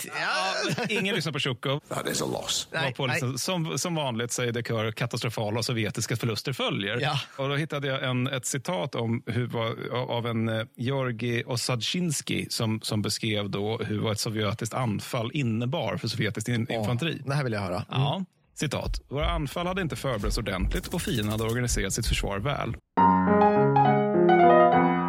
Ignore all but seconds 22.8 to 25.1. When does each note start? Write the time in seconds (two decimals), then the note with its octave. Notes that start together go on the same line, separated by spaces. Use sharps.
22.97 F#2 A#5
23.27 G#3
23.41 G#5
23.56 C#3
23.76 G#5
23.85 G#3 F#5
24.14 F3
24.29 F#5
24.39 B3 F5
24.50 D#5
24.60 F5
24.72 F2 F#5